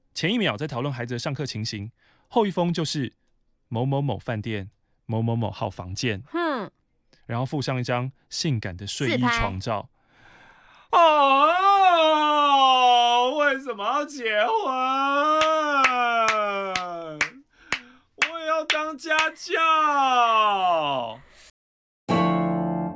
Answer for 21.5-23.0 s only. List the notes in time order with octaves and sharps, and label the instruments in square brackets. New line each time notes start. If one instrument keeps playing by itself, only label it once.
[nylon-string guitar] D2 F3 E4 C#5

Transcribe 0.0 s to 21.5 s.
前一秒在讨论孩子的上课情形，后一封就是某某某饭店某某某号房间， 哼，然后附上一张性感的睡衣床照。哦，为什么要结婚？我也要当家教。